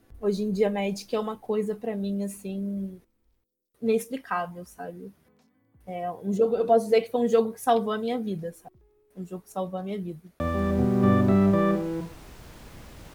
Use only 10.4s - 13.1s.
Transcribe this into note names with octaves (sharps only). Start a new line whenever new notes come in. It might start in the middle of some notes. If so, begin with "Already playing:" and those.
Already playing: E2 D5
G3
B2
G2 D5
G3 E5
E3 D5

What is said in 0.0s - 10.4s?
hoje em dia, Magic é uma coisa para mim assim inexplicável, sabe? É um jogo, eu posso dizer que foi um jogo que salvou a minha vida, sabe? Um jogo que salvou a minha vida.